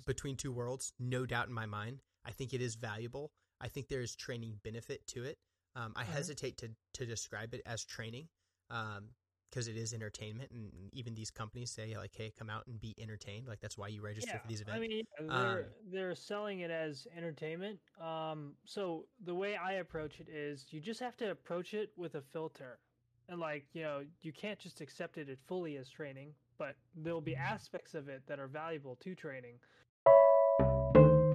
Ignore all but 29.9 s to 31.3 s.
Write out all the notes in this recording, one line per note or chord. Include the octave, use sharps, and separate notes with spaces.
C#5 E5 B5
C2
D2 D#3 C5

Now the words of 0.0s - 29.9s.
between two worlds, no doubt in my mind. I think it is valuable. I think there is training benefit to it. Um, I Mhm. hesitate to to describe it as training because it is entertainment, and even these companies say like, "Hey, come out and be entertained." Like that's why you register for these events. I mean, they're they're selling it as entertainment. Um, so the way I approach it is, you just have to approach it with a filter, and like you know, you can't just accept it at fully as training, but there'll be aspects of it that are valuable to training.